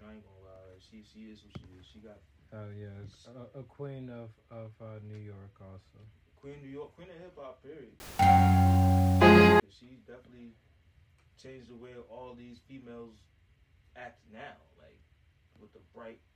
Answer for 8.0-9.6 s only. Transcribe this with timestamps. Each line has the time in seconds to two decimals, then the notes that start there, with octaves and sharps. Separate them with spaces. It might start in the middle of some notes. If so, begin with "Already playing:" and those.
8.19 F#2 F4 G5
9.21 F3 G#3 G#4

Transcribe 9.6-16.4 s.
Because she definitely changed the way all these females act now. Like with the bright